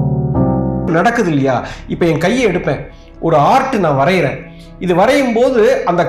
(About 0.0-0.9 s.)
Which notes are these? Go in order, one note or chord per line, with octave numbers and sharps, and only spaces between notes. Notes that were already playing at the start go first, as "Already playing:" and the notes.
Already playing: D2 C3 F#3
C2 C3 F#3 C4